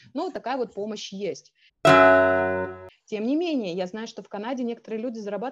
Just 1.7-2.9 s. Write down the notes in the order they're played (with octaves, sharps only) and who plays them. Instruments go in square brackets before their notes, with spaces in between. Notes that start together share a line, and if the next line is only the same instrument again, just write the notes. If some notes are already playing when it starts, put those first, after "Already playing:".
[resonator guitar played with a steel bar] F#2 F#3 E5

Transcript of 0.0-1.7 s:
Но такая вот помощь есть.